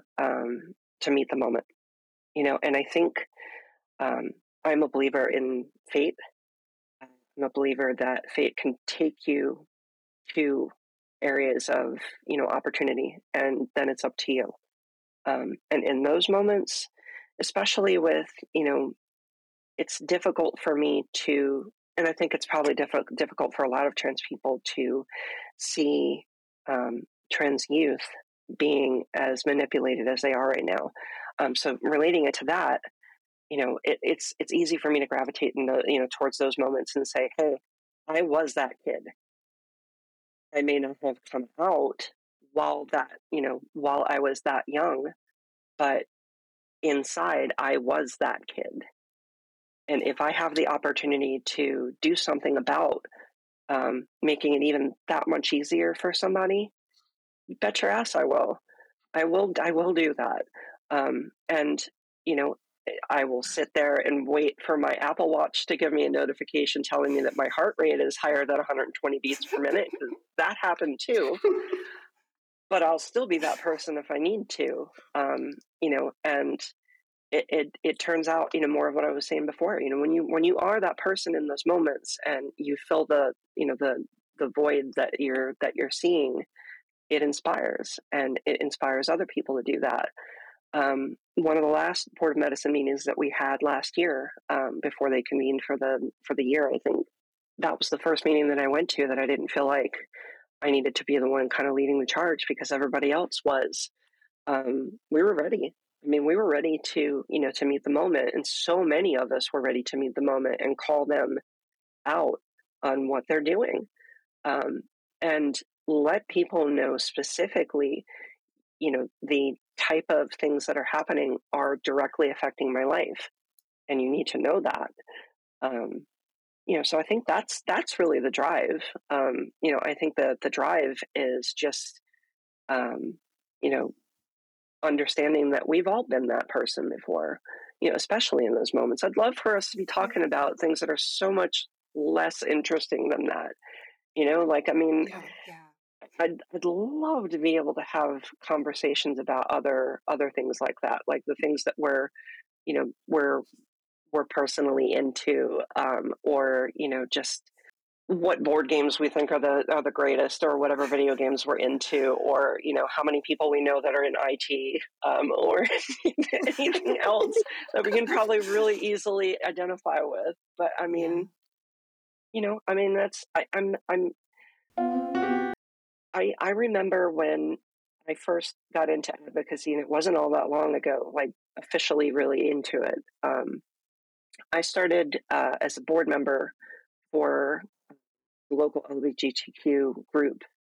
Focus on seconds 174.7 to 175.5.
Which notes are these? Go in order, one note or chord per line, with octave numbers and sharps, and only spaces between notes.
B3 F4
C4
C4 F#4
G4
B3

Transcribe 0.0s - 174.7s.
um, to meet the moment, you know. And I think um, I'm a believer in fate. I'm a believer that fate can take you to areas of you know opportunity, and then it's up to you. Um, and in those moments, especially with you know, it's difficult for me to, and I think it's probably diff- difficult for a lot of trans people to see um, trans youth being as manipulated as they are right now. Um, so relating it to that, you know, it, it's it's easy for me to gravitate in the, you know towards those moments and say, "Hey, I was that kid. I may not have come out while that you know while I was that young, but inside I was that kid." And if I have the opportunity to do something about um, making it even that much easier for somebody, you bet your ass I will. I will. I will do that. Um, and you know, I will sit there and wait for my Apple Watch to give me a notification telling me that my heart rate is higher than 120 beats per minute. that happened too. but I'll still be that person if I need to. Um, you know, and it, it it turns out, you know, more of what I was saying before. You know, when you when you are that person in those moments and you fill the you know the the void that you're that you're seeing, it inspires and it inspires other people to do that. Um, one of the last board of medicine meetings that we had last year, um, before they convened for the for the year, I think that was the first meeting that I went to that I didn't feel like I needed to be the one kind of leading the charge because everybody else was. Um, we were ready. I mean, we were ready to, you know, to meet the moment, and so many of us were ready to meet the moment and call them out on what they're doing, um, and let people know specifically, you know, the type of things that are happening are directly affecting my life, and you need to know that. Um, you know, so I think that's that's really the drive. Um, you know, I think that the drive is just, um, you know, understanding that we've all been that person before. You know, especially in those moments. I'd love for us to be talking about things that are so much less interesting than that. You know, like I mean, Yeah, yeah. I'd I'd love to be able to have conversations about other other things like that, like the things that we're, you know, we're we're personally into, um, or you know, just what board games we think are the are the greatest, or whatever video games we're into, or you know, how many people we know that are in IT, um, or anything else that we can probably really easily identify with. But I mean, you know, I mean, that's I, I'm I'm